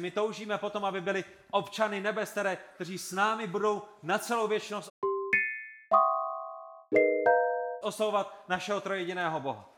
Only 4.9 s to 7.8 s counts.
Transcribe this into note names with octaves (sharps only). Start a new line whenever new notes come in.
G4 C6
A6 C7 C#7 D#7
E5 F#5 G5 C6 C#6 D#6
D#4 G#4 A#4 B4 D#5 C7
B4 D#5 F5 A#5 G6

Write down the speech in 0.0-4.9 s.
My toužíme potom, aby byli občany nebes, které, kteří s námi budou na celou věčnost